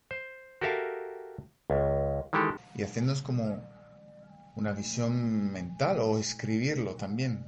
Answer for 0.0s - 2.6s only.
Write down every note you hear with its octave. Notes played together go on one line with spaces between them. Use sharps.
C5
F#4 G4 A4 A#4 E5 F5
C#2
D#3 E3 G#3 G4 A4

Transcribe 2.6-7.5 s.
y hacernos como una visión mental o escribirlo también.